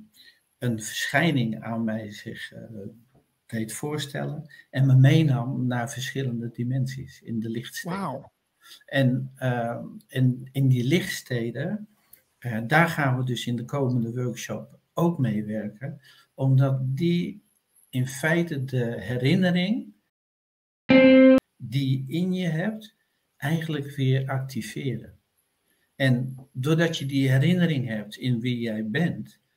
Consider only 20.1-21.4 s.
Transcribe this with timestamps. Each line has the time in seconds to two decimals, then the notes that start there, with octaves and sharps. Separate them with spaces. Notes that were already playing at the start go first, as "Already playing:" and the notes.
20.90 C4